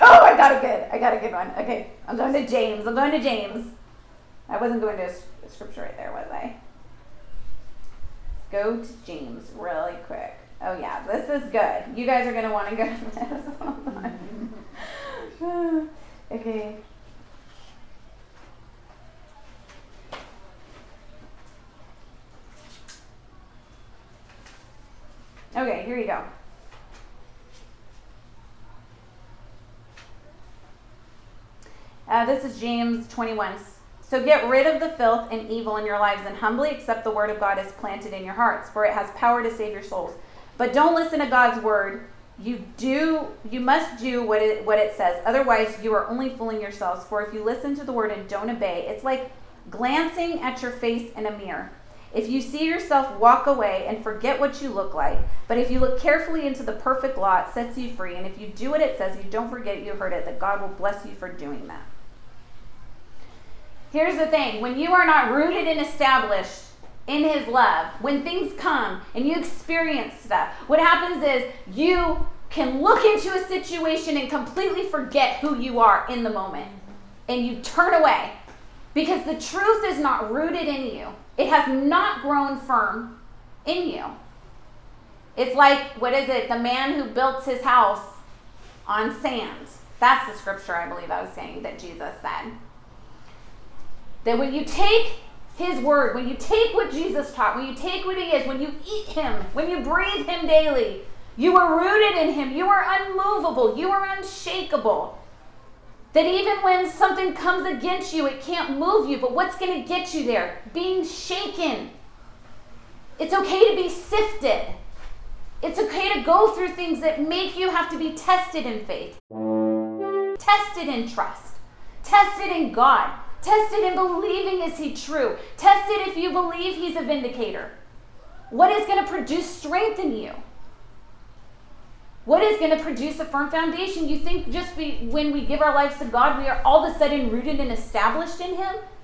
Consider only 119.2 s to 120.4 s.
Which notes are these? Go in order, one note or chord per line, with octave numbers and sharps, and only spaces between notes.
A2
G4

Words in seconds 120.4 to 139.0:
tested in trust, tested in God. Tested in believing is he true. Tested if you believe he's a vindicator. What is going to produce strength in you? What is going to produce a firm foundation? You think just we, when we give our lives to God, we are all of a sudden rooted and established in Him?